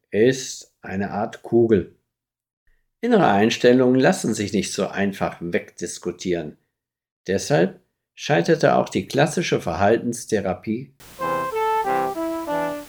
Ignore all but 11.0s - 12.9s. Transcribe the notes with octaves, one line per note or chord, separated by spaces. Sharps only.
E2 C3 E3 C5
A4
C2 C3 E3 G4
E4
E2 E3 D4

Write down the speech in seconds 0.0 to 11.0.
ist eine Art Kugel. Innere Einstellungen lassen sich nicht so einfach wegdiskutieren. Deshalb scheiterte auch die klassische Verhaltenstherapie